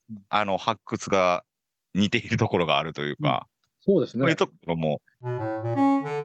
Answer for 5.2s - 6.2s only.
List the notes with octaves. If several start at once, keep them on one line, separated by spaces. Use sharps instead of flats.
B2
A2
A#2
C#4
D3